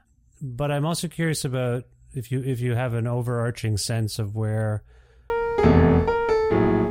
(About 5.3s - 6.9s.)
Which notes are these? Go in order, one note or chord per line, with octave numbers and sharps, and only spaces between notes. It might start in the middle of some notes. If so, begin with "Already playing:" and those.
Already playing: A#4
G#4
F1 E2 C3 E3 A4
A#4
A4
A#1 A2 F#3 G#4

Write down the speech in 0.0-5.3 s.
But I'm also curious about if you if you have an overarching sense of where